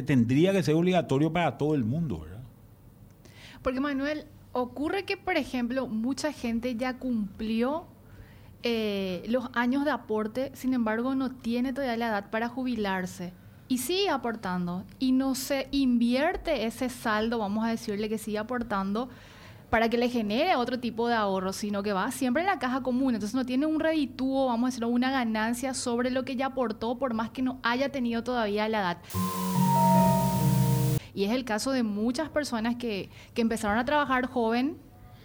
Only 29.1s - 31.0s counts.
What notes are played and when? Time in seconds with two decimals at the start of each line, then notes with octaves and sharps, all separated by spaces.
29.14 F#2 C6
29.34 B5
29.54 C#3 F#3 B3 A#5
29.75 E5
29.94 C2 D#5
30.35 C3 D#3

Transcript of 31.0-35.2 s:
Y es el caso de muchas personas que, que empezaron a trabajar joven